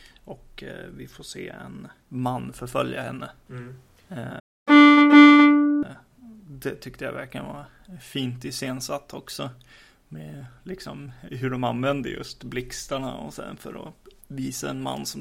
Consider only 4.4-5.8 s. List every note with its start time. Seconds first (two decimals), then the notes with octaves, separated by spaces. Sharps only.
4.69 D4
5.11 D4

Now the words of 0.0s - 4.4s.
Och eh, vi får se en man förfölja henne. Mm.